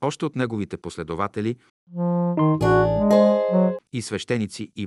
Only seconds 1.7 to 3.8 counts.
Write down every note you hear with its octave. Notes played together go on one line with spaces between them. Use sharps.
F3
D#3 D#4 C6
A1 D4 F#4 G#4
G#3
G#4 C5 D#5
F#3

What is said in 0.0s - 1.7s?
още от Неговите последователи